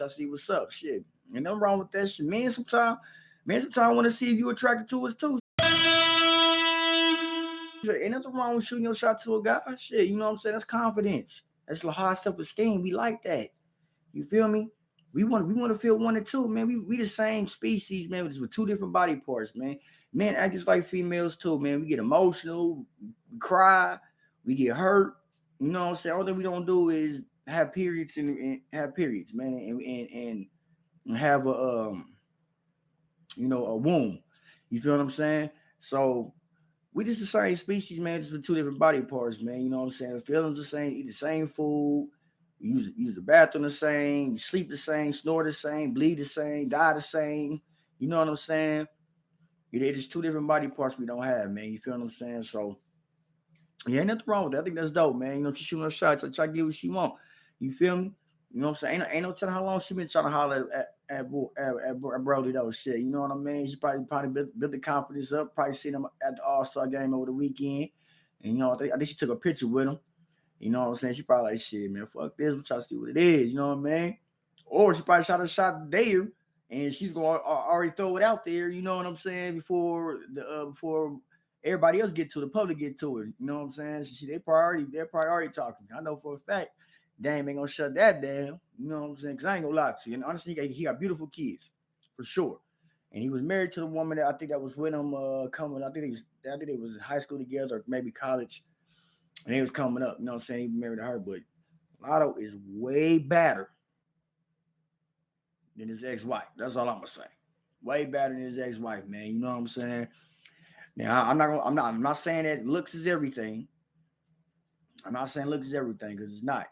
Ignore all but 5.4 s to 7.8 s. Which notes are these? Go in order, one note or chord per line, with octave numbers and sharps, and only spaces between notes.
E4 E5